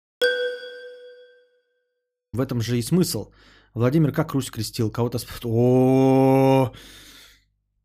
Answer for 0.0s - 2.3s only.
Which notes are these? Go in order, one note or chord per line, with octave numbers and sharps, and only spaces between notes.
B4 G6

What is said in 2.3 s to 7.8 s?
В этом же и смысл. Владимир как Русь крестил? Кого-то... О,